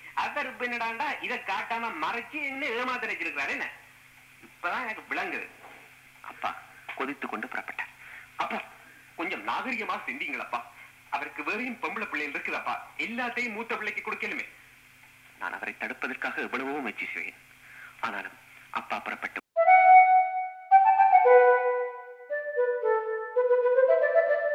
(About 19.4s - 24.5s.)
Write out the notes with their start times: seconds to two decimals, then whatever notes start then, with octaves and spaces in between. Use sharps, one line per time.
19.56 E5
19.66 F#5
20.71 G5
20.84 A5
20.98 G5
21.12 F#5
21.24 B4
22.30 D5
22.56 B4
22.82 A4
23.36 B4
23.49 B4
23.62 B4
23.75 C5
23.88 E5
24.01 D5
24.14 E5
24.28 D5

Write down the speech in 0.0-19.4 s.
அவர் இப்ப என்னடாண்டா இதை காட்டாம மறைச்சு என்ன ஏமாத்த நினைச்சிருக்கிறாரு என்ன? இப்பதான் எனக்கு விளங்குது. அப்பா கொதித்து கொண்டு புறப்பட்டார். அப்பா கொஞ்சம் நாகரிகமா சிந்திங்களப்பா. அவருக்கு வேறையும் பொம்பளை பிள்ளைகள் இருக்குதப்பா. எல்லாத்தையும் மூத்த பிள்ளைக்கு கொடுக்கலுமே. நான் அவரை தடுப்பதற்காக எவ்வளவோ முயற்சி செய்வேன். ஆனாலும் அப்பா புறப்பட்டு